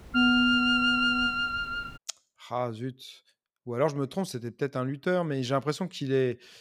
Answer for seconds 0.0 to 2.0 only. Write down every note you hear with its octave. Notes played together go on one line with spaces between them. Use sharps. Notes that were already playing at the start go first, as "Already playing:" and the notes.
B3 F6